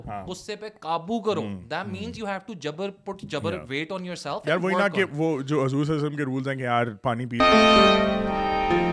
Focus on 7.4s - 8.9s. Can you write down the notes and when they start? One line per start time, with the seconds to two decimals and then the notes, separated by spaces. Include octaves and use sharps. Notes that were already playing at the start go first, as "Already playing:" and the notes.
Already playing: C4 F4 A4 D#5 G5
7.52 A3
7.76 G3
8.22 C4 D#4 A4 D#5 G5
8.70 F3